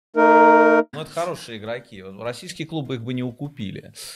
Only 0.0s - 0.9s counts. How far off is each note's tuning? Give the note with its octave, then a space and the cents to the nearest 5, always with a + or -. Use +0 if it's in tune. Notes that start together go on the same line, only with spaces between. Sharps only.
A3 +40 D#4 -5 A#4 +0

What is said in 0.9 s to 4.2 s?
ну это хорошие игроки. Российские клубы их бы не укупили,